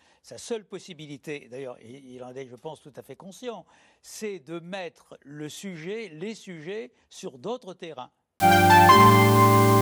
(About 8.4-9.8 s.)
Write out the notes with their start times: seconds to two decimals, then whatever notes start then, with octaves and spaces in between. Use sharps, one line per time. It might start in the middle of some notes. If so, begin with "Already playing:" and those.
Already playing: G2 F3 D4 F5 G5
8.51 G5
8.70 A5
8.89 A2 G3 D4 G4 C6